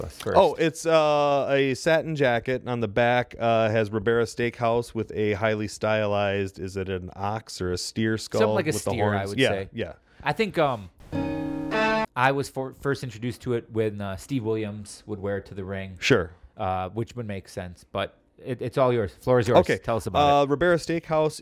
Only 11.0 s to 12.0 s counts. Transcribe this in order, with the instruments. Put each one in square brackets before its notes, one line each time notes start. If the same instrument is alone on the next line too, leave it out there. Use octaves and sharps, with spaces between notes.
[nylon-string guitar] D#3 C#4
[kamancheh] A3